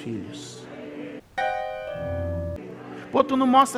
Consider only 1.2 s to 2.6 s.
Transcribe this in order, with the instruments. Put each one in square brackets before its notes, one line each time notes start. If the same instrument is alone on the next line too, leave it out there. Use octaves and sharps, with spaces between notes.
[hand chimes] C5 D#5 [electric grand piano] F#5 G5 A#6
[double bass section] F2 B2 E3 [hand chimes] D5